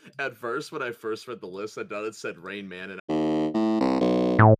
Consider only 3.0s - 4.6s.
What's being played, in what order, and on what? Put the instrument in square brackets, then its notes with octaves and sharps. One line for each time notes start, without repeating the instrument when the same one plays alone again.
[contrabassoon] D#2
A2
C2
B1
[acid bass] A2